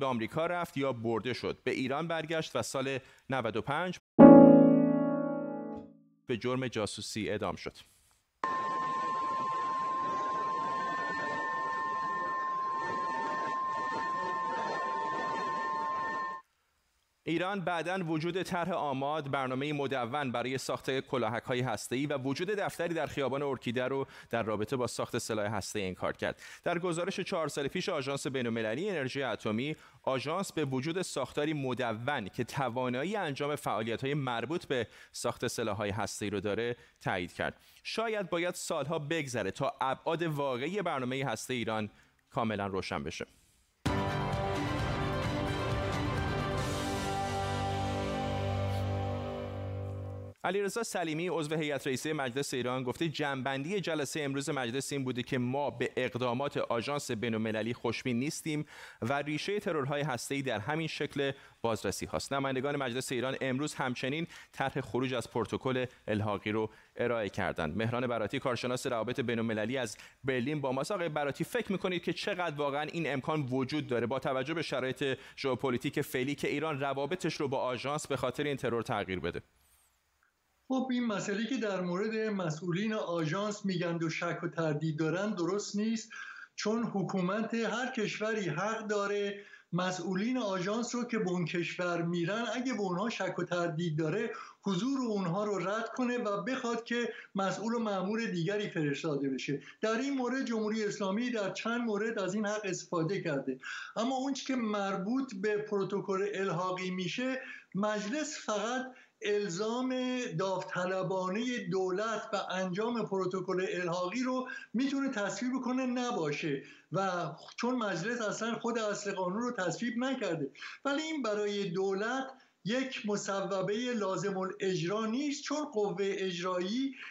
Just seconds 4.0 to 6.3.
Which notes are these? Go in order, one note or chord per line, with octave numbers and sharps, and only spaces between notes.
E3 A3 B3 C#4 D4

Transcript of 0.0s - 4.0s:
آمریکا رفت یا برده شد. به ایران برگشت و سال 95